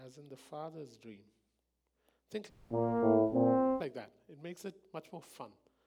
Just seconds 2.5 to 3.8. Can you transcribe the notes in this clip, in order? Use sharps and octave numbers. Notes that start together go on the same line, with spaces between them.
A#2 A#3
A2
A#2 C4